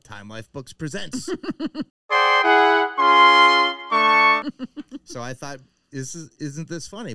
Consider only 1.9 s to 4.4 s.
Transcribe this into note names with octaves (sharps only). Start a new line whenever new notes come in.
G#4 C5 D5 F#5 G5 C6
E4 G#4 F#5
C#4 F4 G#4 C6
A3 D4 A5 C#6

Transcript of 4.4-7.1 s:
so I thought, this is, isn't this funny?